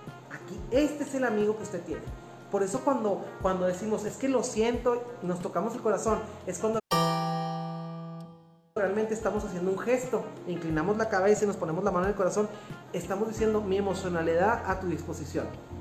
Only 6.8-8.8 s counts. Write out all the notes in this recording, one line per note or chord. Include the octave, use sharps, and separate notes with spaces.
E3 G4 G5 A#5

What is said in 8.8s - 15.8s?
realmente estamos haciendo un gesto, inclinamos la cabeza y nos ponemos la mano en el corazón, estamos diciendo mi emocionalidad a tu disposición,